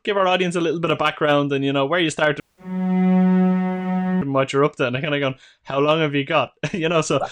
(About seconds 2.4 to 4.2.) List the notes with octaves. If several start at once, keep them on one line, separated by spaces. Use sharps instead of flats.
F#3
F#3